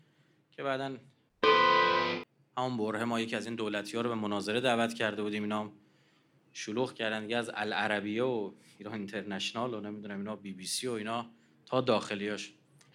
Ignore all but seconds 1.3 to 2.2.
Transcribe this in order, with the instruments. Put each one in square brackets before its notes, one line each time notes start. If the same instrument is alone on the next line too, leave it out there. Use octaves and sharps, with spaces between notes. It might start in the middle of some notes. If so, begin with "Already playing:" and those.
[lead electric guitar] F3 B3 [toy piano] A4 [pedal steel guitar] C5 [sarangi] B5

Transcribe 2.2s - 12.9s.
همون بره ما یکی از این دولتی ها رو به مناظره دعوت کرده بودیم. اینا شلوغ کردن دیگه از العربیه و ایران اینترنشنال و نمی‌دونم اینا بی بی سی و اینا تا داخلیاش